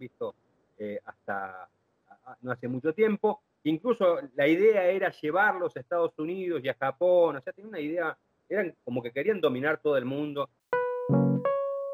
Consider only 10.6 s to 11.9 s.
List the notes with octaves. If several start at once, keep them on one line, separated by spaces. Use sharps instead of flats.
B4
C#3 F#3 A#3 C#4
C#5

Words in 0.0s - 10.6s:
visto hasta no hace mucho tiempo. Incluso la idea era llevarlos a Estados Unidos y a Japón, o sea, tenía una idea, eran como que querían dominar todo el mundo.